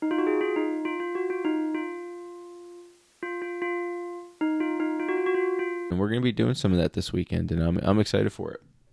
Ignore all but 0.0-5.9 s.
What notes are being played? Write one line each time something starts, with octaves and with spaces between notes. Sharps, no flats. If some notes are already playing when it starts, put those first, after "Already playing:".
D#4
F4
F#4
G#4
F4
D#4
F4
F4
F#4
F4
D#4
F4
F4
F4
F4
D#4
F4
D#4
F4
F#4
F4
F#4
F4
F4